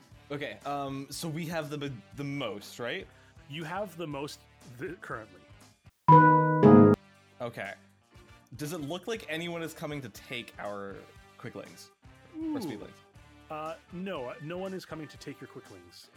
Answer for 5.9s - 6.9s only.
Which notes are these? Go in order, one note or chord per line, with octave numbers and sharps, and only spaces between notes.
D#3 B4 B5
G#2 C#3 A3 A#3 G#4 A#4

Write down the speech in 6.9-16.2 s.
Okay. Does it look like anyone is coming to take our quicklings or Ooh. speedlings? Uh, no, no one is coming to take your quicklings.